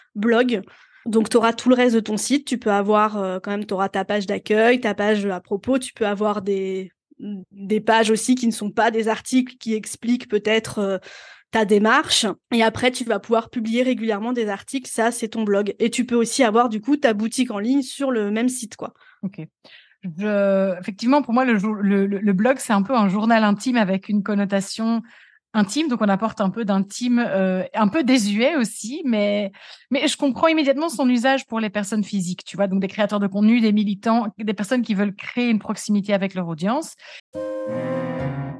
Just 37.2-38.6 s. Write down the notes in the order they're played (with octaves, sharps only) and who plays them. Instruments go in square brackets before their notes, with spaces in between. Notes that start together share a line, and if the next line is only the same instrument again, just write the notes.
[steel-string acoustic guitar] D#4 [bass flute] C5
[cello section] B2 E3 C4
[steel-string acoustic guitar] D2 C#3 F5